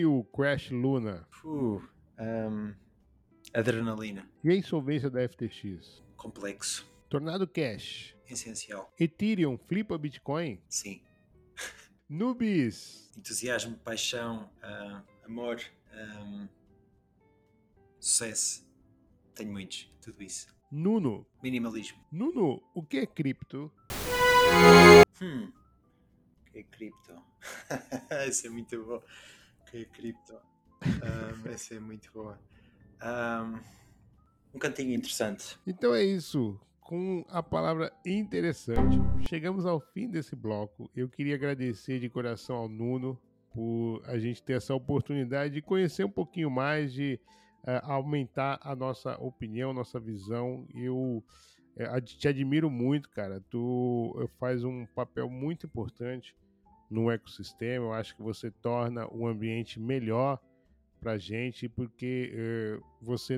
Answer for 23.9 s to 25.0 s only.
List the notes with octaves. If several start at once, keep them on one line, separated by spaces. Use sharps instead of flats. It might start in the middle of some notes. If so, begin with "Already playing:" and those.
B4 B5
F2 F4 G#4 C7 C#7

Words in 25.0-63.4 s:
Hum. O que é cripto? Essa é muito boa. O que é cripto? Um, essa é muito boa. Um, um cantinho interessante. Então é isso. Com a palavra interessante, chegamos ao fim desse bloco. Eu queria agradecer de coração ao Nuno por a gente ter essa oportunidade de conhecer um pouquinho mais, de uh, aumentar a nossa opinião, nossa visão. Eu uh, te admiro muito, cara. Tu faz um papel muito importante no ecossistema. Eu acho que você torna o ambiente melhor para gente, porque você